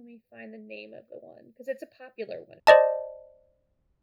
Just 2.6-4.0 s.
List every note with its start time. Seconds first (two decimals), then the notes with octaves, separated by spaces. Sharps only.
2.67 C5 D5 D#5 A5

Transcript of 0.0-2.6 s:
let me find the name of the one because it's a popular one.